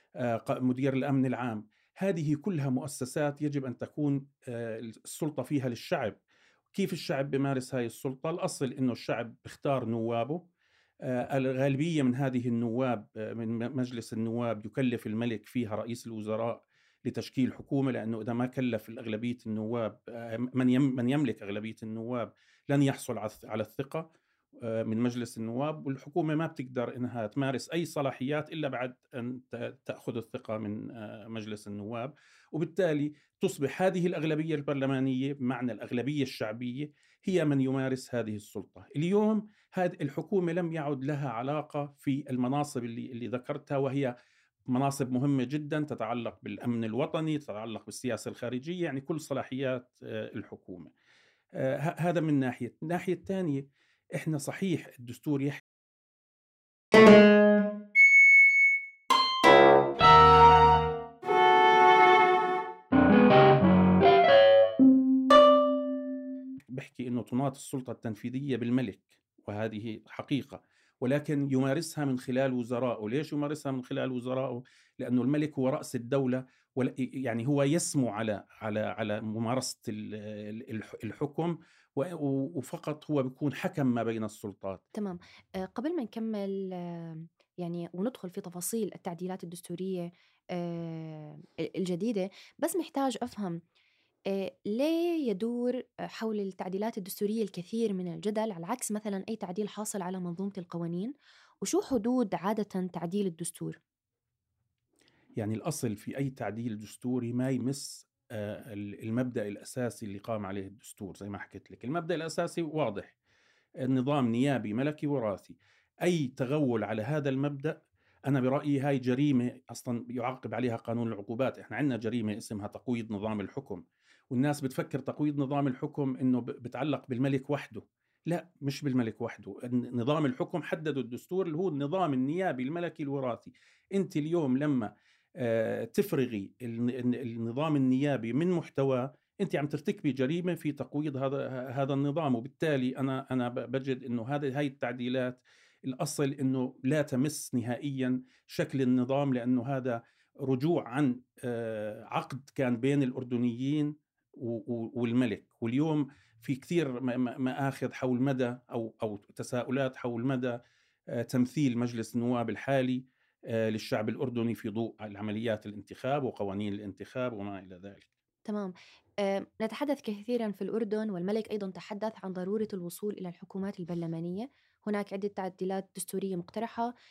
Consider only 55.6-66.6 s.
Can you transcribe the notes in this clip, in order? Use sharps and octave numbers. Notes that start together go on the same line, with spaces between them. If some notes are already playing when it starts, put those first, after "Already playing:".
A3
G#3
C#7
C6
C#2 E4
D#2 A#3 C4 E5 F#5 A#5
F#4 A4
F2 C4 D4
G#3 B3
C#2 C#3 G4 D#5
F#2 F#3 E4
G4 C5 F5
C#5 E5
C4
D5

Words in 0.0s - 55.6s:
آه، مدير الأمن العام هذه كلها مؤسسات يجب أن تكون آه، السلطة فيها للشعب. كيف الشعب بمارس هذه السلطة؟ الأصل أنه الشعب اختار نوابه. آه، الغالبية من هذه النواب من مجلس النواب يكلف الملك فيها رئيس الوزراء لتشكيل حكومة لأنه إذا ما كلف الأغلبية النواب آه، من من يملك أغلبية النواب لن يحصل على الثقة آه، من مجلس النواب والحكومة ما بتقدر إنها تمارس أي صلاحيات إلا بعد أن تأخذ الثقة من آه، مجلس النواب. وبالتالي تصبح هذه الأغلبية البرلمانية بمعنى الأغلبية الشعبية هي من يمارس هذه السلطة. اليوم هذه الحكومة لم يعد لها علاقة في المناصب اللي اللي ذكرتها وهي مناصب مهمة جدا تتعلق بالأمن الوطني تتعلق بالسياسة الخارجية يعني كل صلاحيات آه، الحكومة. آه، هذا من ناحية. الناحية الثانية إحنا صحيح الدستور